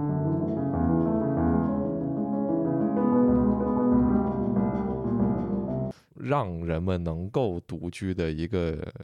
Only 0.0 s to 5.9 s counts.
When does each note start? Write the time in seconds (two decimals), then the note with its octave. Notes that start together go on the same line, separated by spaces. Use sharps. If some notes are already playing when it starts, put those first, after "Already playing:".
Already playing: D3
0.09 F#2
0.25 E3
0.41 A3
0.57 C#3
0.73 E2
0.89 E3
1.06 A3
1.21 C#3
1.37 E2
1.53 G#3
1.68 C#4
1.84 E3
2.01 C#3
2.17 G#3
2.32 C#4
2.49 E3
2.65 C#3
2.80 G#3
2.97 B3
3.12 B2
3.28 C#2
3.44 G#3
3.60 B3
3.76 B2
3.92 C#2
4.08 G3
4.24 C2
4.40 A#2
4.56 C2
4.72 G3
4.88 C2
5.04 A#2
5.20 C2
5.35 F3
5.52 C2
5.68 C3